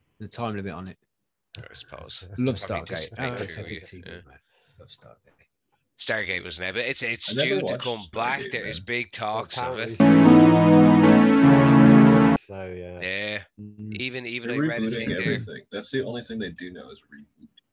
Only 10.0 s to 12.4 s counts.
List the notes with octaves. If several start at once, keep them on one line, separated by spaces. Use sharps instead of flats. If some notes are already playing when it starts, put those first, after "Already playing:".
Already playing: G#2 E3 A3 C#4
B3 D#4
A3 C#4
D#2 C#3 E3